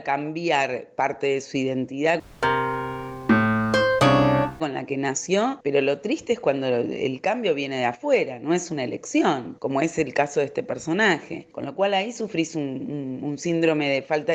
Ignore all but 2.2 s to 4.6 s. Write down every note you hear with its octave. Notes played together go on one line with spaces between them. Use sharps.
C3 A#4
A2
C5
C2 C#3 D4 C#5 D#6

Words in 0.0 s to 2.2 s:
cambiar parte de su identidad